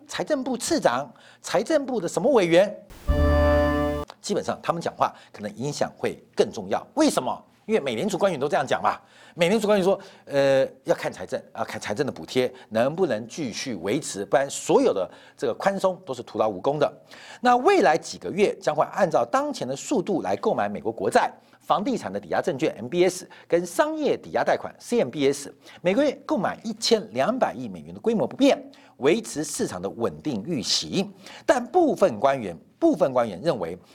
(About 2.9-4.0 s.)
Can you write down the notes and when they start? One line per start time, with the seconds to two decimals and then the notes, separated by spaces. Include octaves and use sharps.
3.08 D#2 D3 C4 D5